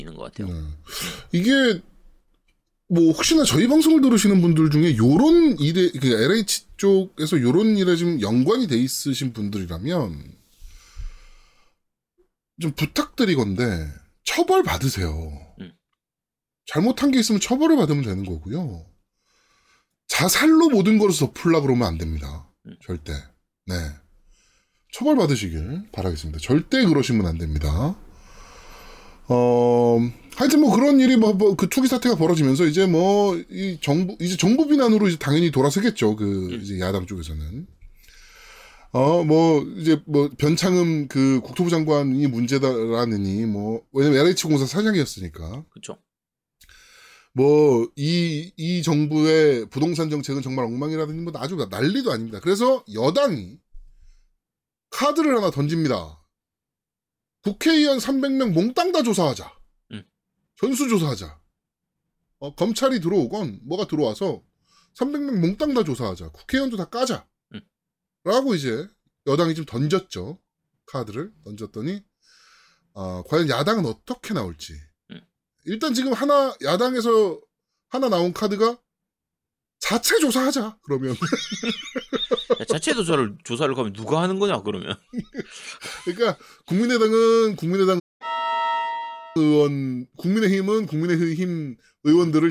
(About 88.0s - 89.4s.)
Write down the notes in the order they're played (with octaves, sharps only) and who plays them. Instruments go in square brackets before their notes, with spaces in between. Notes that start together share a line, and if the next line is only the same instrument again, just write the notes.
[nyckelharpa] E5 A#5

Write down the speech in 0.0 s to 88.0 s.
있는 것 같아요. 네. 이게 뭐 혹시나 저희 방송을 들으시는 분들 중에 요런 일에 그 LH 쪽에서 요런 일에 좀 연관이 돼 있으신 분들이라면 좀 부탁드리건데 처벌 받으세요. 음. 잘못한 게 있으면 처벌을 받으면 되는 거고요. 자살로 모든 것을 덮으려 그러면 안 됩니다. 음. 절대. 네. 처벌 받으시길 바라겠습니다. 절대 그러시면 안 됩니다. 어, 하여튼 뭐 그런 일이 뭐, 뭐, 그 투기 사태가 벌어지면서 이제 뭐, 이 정부, 이제 정부 비난으로 이제 당연히 돌아서겠죠. 그, 이제 야당 쪽에서는. 어, 뭐, 이제 뭐, 변창흠 그 국토부 장관이 문제다라느니, 뭐, 왜냐면 LH 공사 사장이었으니까. 그렇죠. 뭐, 이, 이 정부의 부동산 정책은 정말 엉망이라든지 뭐 아주 난리도 아닙니다. 그래서 여당이 카드를 하나 던집니다. 국회의원 300명 몽땅 다 조사하자. 음. 전수조사하자. 어, 검찰이 들어오건 뭐가 들어와서 300명 몽땅 다 조사하자. 국회의원도 다 까자. 음. 라고 이제 여당이 좀 던졌죠. 카드를 던졌더니 어, 과연 야당은 어떻게 나올지. 음. 일단 지금 하나 야당에서 하나 나온 카드가 자체 조사하자. 그러면 야, 자체 조사를 조사를 가면 누가 하는 거냐 그러면. 그러니까 국민의당은 국민의당